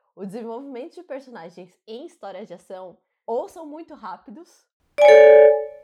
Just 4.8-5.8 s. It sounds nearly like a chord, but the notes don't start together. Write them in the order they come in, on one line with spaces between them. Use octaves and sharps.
D5 G#5 C#5 A4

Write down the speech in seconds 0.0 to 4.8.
O desenvolvimento de personagens em histórias de ação ou são muito rápidos